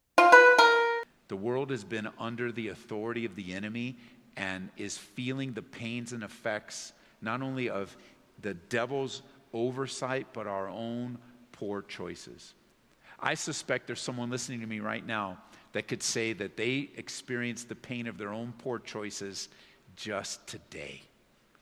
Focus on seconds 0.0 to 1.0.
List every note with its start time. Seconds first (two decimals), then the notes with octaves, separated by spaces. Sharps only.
0.18 F4
0.32 B4
0.58 A#4